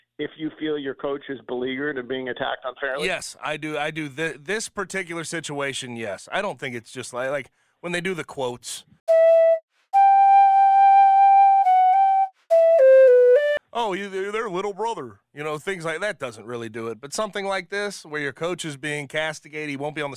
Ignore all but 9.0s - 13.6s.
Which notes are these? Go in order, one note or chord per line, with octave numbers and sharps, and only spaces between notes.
E5
G5
F#5
G5
E5
C5
B4
D5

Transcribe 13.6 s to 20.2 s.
Oh, you, they're their little brother. You know, things like that doesn't really do it. But something like this, where your coach is being castigated, he won't be on the